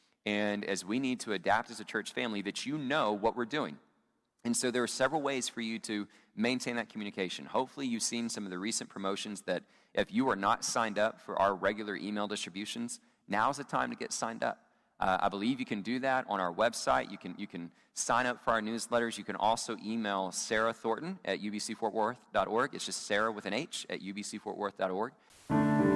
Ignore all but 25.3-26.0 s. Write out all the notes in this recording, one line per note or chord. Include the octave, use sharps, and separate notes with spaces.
D3 A3 D4
D3 G3 D4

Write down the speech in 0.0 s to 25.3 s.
and as we need to adapt as a church family, that you know what we're doing. And so there are several ways for you to maintain that communication. Hopefully, you've seen some of the recent promotions that if you are not signed up for our regular email distributions, now's the time to get signed up. Uh, I believe you can do that on our website. You can, you can sign up for our newsletters. You can also email Sarah Thornton at ubcfortworth.org. It's just Sarah with an H at ubcfortworth.org.